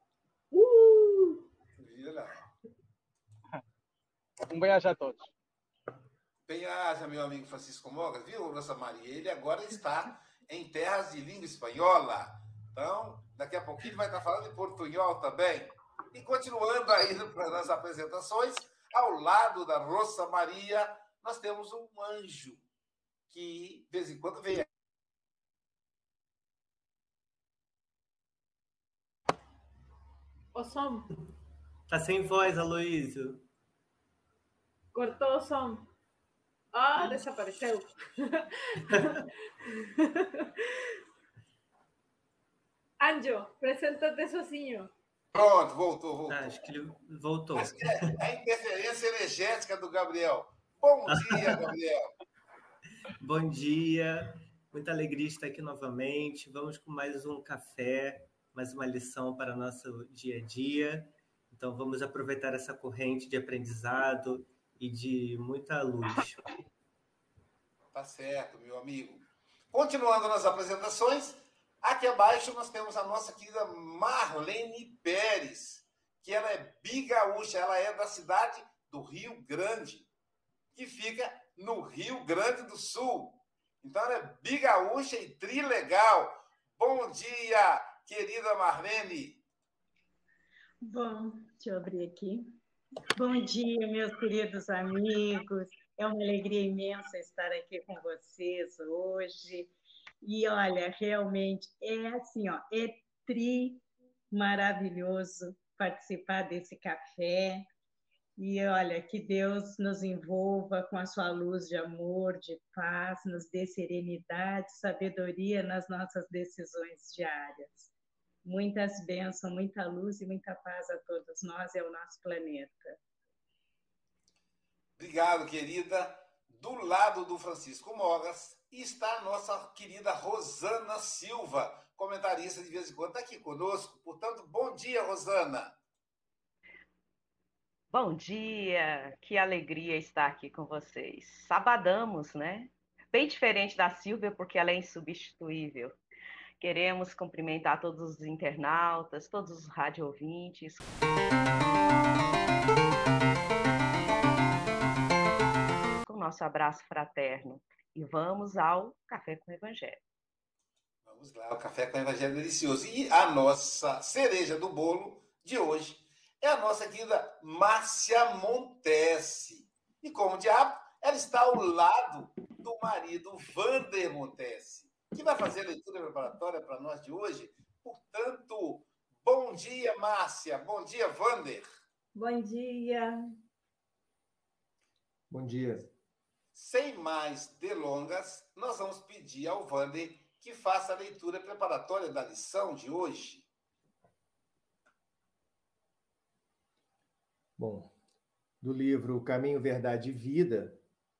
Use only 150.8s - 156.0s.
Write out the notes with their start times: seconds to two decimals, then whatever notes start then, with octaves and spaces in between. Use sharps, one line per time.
151.02 D#3 A#4
151.17 G3
151.31 C3 C4
151.46 C3
151.60 D#3 D4
151.75 G3
151.89 C3
152.04 C3
152.15 D4
152.19 D#3 D#4
152.33 G3 F4
152.47 C3 F4
152.62 C3
152.68 A4
152.76 D#3 A#4
152.91 G3 C5
153.06 C3 A#4
153.20 C3 A#4
153.35 F3 C5
153.50 A3 A#4
153.64 C3 C4
153.79 C3 D4
153.93 F3 D#4
154.08 A3 D4
154.23 C3 D4
154.37 C3 F4
154.52 F3
154.67 A3
154.81 C3
154.96 C3
155.10 F3 C5
155.25 A3
155.39 C3 A4
155.54 C3
155.68 F3 A4
155.83 A#3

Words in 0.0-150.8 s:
Uh! Um beijo a todos. Bem-aja, meu amigo Francisco Mogas, viu, Rosa Maria? Ele agora está em terras de língua espanhola. Então, daqui a pouquinho ele vai estar falando em portunhol também. E continuando aí nas apresentações, ao lado da Rosa Maria, nós temos um anjo que, de vez em quando, vem. O som. Tá sem voz, Aloísio. Cortou o som. Ah, desapareceu. Anjo, apresenta-te sozinho. Pronto, voltou, voltou. Ah, acho que ele voltou. Acho que é a interferência energética do Gabriel. Bom dia, Gabriel. Bom dia. Muita alegria estar aqui novamente. Vamos com mais um café, mais uma lição para nosso dia a dia. Então, vamos aproveitar essa corrente de aprendizado e de muita luz. Tá certo, meu amigo. Continuando nas apresentações, Aqui abaixo nós temos a nossa querida Marlene Pérez, que ela é bigaúcha, ela é da cidade do Rio Grande, que fica no Rio Grande do Sul. Então ela é bigaúcha e trilegal. Bom dia, querida Marlene. Bom, deixa eu abrir aqui. Bom dia, meus queridos amigos. É uma alegria imensa estar aqui com vocês hoje. E olha, realmente é assim, ó, é tri maravilhoso participar desse café. E olha, que Deus nos envolva com a sua luz de amor, de paz, nos dê serenidade, sabedoria nas nossas decisões diárias. Muitas bênçãos, muita luz e muita paz a todos nós e ao nosso planeta. Obrigado, querida. Do lado do Francisco Mogas, e está a nossa querida Rosana Silva, comentarista de vez em quando, está aqui conosco. Portanto, bom dia, Rosana. Bom dia, que alegria estar aqui com vocês. Sabadamos, né? Bem diferente da Silvia, porque ela é insubstituível. Queremos cumprimentar todos os internautas, todos os rádio ouvintes,